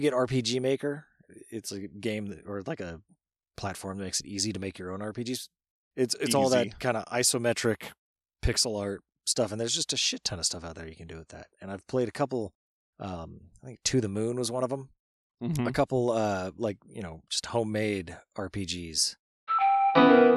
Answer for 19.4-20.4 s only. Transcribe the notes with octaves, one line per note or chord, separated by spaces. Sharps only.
E6
G5
E3 B3 C#4
A#4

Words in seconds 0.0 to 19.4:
get rpg maker it's a game that, or like a platform that makes it easy to make your own rpgs it's it's easy. all that kind of isometric pixel art stuff, and there's just a shit ton of stuff out there you can do with that. And I've played a couple. Um, I think To the Moon was one of them. Mm-hmm. A couple, uh, like you know, just homemade RPGs